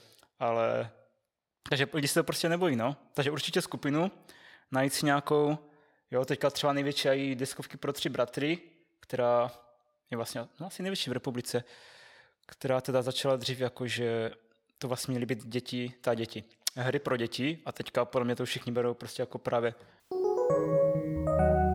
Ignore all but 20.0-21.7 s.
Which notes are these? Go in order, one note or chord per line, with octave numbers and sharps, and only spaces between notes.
F#4
G#4
B4
D#3 C#5
D#3
D#3
D#2
D#5
F#3 F#5